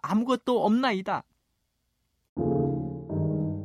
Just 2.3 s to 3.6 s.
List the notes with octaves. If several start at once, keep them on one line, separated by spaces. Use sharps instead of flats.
D#2 C#3 F3 A3
G2 D#3 G#3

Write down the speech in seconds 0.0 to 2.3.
아무것도 없나이다.